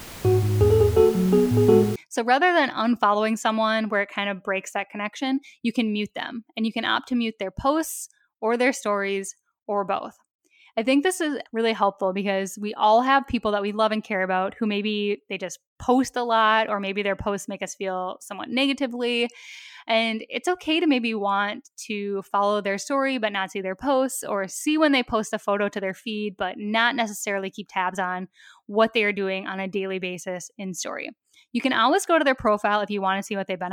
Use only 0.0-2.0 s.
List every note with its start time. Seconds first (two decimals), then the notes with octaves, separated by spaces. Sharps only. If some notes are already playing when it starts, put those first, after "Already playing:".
0.25 G#2 F#4
0.42 G#2
0.61 E2 G#4
0.70 A4
0.79 E2 G#4
0.97 A3 F#4 A4
1.15 F#3
1.32 B3 G#4
1.51 A2
1.57 G#4
1.68 G#3 F#4 A4